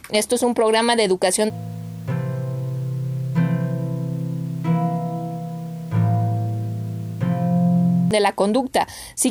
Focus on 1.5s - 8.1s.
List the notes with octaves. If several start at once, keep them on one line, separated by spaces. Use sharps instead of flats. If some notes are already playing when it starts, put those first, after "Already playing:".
Already playing: A2 E3 A#3
C3 E3 A3 C4
E3 A3 C4
E3 A#3 E4
A2 E3 G3 A#3
C3 F3 A3 E4